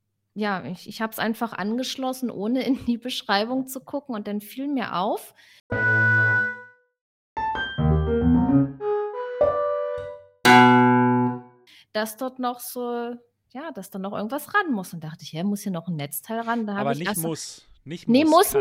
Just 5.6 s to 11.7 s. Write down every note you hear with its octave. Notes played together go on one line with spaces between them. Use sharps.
A2 B4
A5
G6
D#2
G4
A#3
E2
C2
C#3
G#4
B4
D5
B2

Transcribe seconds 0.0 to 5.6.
ja, ich, ich habe es einfach angeschlossen, ohne in die Beschreibung zu gucken. Und dann fiel mir auf,